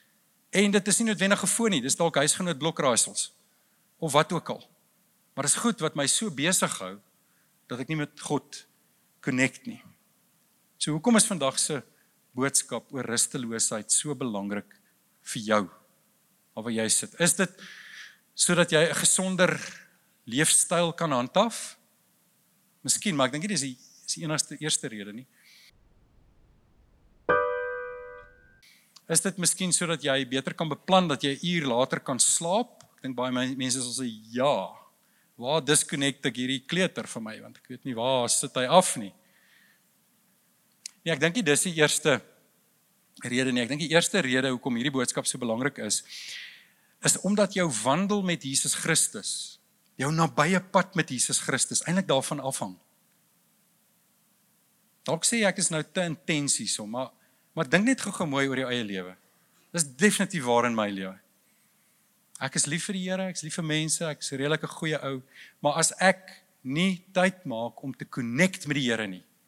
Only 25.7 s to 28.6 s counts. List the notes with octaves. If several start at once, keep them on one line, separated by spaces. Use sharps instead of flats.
B4 D5 D6 D#6 F#6 G6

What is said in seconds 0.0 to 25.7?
En dit is nie noodwendig gefoon nie. Dis dalk huisgenoot blokraaisels of wat ook al. Maar dit is goed wat my so besig hou dat ek nie met God connect nie. So hoekom is vandag se boodskap oor rusteloosheid so belangrik vir jou? Waar jy sit. Is dit sodat jy 'n gesonder leefstyl kan handhaaf? Miskien, maar ek dink nie dis die is die enigste eerste rede nie.